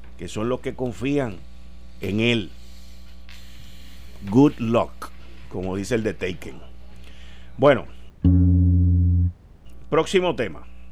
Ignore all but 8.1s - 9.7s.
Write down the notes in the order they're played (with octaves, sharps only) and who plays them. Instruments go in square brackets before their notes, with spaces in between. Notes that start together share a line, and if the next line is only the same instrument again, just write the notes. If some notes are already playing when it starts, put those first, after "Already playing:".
[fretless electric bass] F2 C#4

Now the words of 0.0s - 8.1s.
que son los que confían en él. Good luck, como dice el de Taken. Bueno,